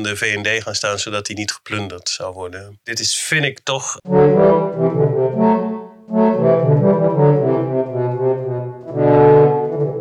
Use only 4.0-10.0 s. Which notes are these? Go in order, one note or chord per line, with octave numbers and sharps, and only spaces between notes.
D3 F#3
E3 G3
C3 E3
B2 D3
C3
F#3 A3
F#3 A3
C3 E3
B2 D3
E3 G3
E3 G3
D3 F#3
C3 E3
C3
B2
C3
B2
E3
B2 D3
E3
D3
C3 E3